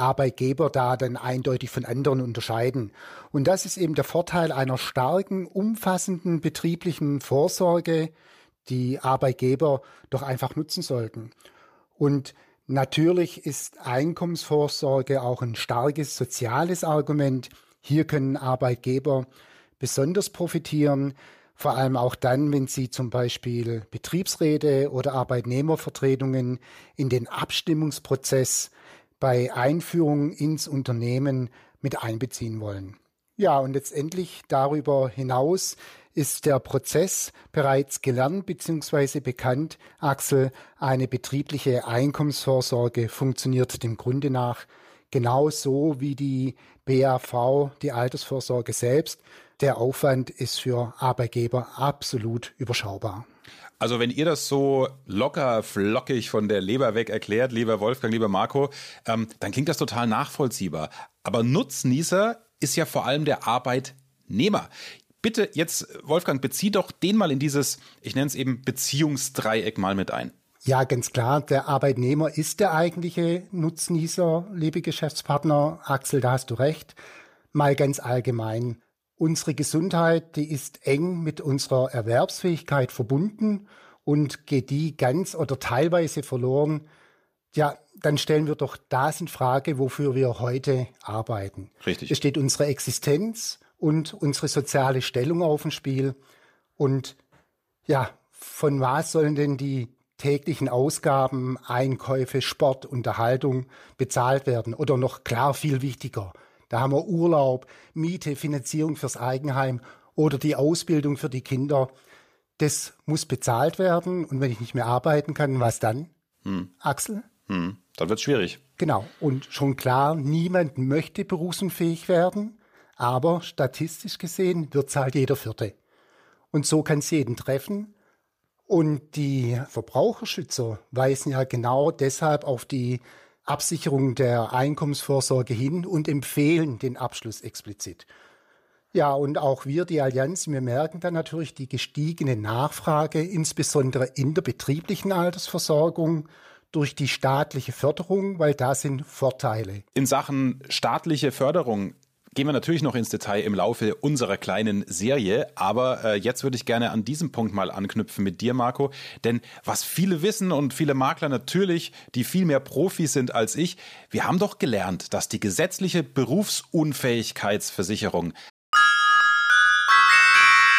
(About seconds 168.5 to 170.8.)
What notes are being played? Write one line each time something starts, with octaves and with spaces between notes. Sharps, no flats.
D#6 F6 G#6
D#6
F#6
C#6 E6 G6 G#6 B6
G#6 A#6 C7 C#7 E7
G6 G#6 D7 F#7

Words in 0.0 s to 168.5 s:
Arbeitgeber da dann eindeutig von anderen unterscheiden. Und das ist eben der Vorteil einer starken, umfassenden betrieblichen Vorsorge, die Arbeitgeber doch einfach nutzen sollten. Und Natürlich ist Einkommensvorsorge auch ein starkes soziales Argument. Hier können Arbeitgeber besonders profitieren, vor allem auch dann, wenn sie zum Beispiel Betriebsräte oder Arbeitnehmervertretungen in den Abstimmungsprozess bei Einführung ins Unternehmen mit einbeziehen wollen. Ja, und letztendlich darüber hinaus ist der Prozess bereits gelernt bzw. bekannt. Axel, eine betriebliche Einkommensvorsorge funktioniert dem Grunde nach genauso wie die BAV, die Altersvorsorge selbst. Der Aufwand ist für Arbeitgeber absolut überschaubar. Also wenn ihr das so locker, flockig von der Leber weg erklärt, lieber Wolfgang, lieber Marco, ähm, dann klingt das total nachvollziehbar. Aber Nutznießer ist ja vor allem der Arbeitnehmer. Bitte jetzt, Wolfgang, bezieh doch den mal in dieses, ich nenne es eben Beziehungsdreieck mal mit ein. Ja, ganz klar. Der Arbeitnehmer ist der eigentliche Nutznießer, liebe Geschäftspartner. Axel, da hast du recht. Mal ganz allgemein. Unsere Gesundheit, die ist eng mit unserer Erwerbsfähigkeit verbunden und geht die ganz oder teilweise verloren, ja, dann stellen wir doch das in Frage, wofür wir heute arbeiten. Richtig. Es steht unsere Existenz und unsere soziale Stellung auf dem Spiel. Und ja, von was sollen denn die täglichen Ausgaben, Einkäufe, Sport, Unterhaltung bezahlt werden? Oder noch klar viel wichtiger, da haben wir Urlaub, Miete, Finanzierung fürs Eigenheim oder die Ausbildung für die Kinder. Das muss bezahlt werden. Und wenn ich nicht mehr arbeiten kann, was dann? Hm. Axel? Hm. Dann wird's schwierig. Genau. Und schon klar, niemand möchte berufsunfähig werden. Aber statistisch gesehen wird's halt jeder Vierte. Und so kann's jeden treffen. Und die Verbraucherschützer weisen ja genau deshalb auf die Absicherung der Einkommensvorsorge hin und empfehlen den Abschluss explizit. Ja, und auch wir, die Allianz, wir merken dann natürlich die gestiegene Nachfrage, insbesondere in der betrieblichen Altersversorgung durch die staatliche Förderung, weil da sind Vorteile. In Sachen staatliche Förderung gehen wir natürlich noch ins Detail im Laufe unserer kleinen Serie, aber äh, jetzt würde ich gerne an diesem Punkt mal anknüpfen mit dir, Marco, denn was viele wissen und viele Makler natürlich, die viel mehr Profis sind als ich, wir haben doch gelernt, dass die gesetzliche Berufsunfähigkeitsversicherung